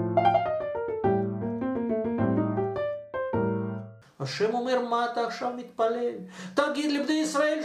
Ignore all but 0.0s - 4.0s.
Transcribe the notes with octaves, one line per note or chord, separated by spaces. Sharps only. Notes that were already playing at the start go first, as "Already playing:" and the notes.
Already playing: A2 F3
F5
G5
F5
D#5
D5
A#4
A4
A2 G3 G4
A#3
C4
A#3
A3
A#3
A2 G3 C4
D#4
G4
D5
C5
A2 G3 A#4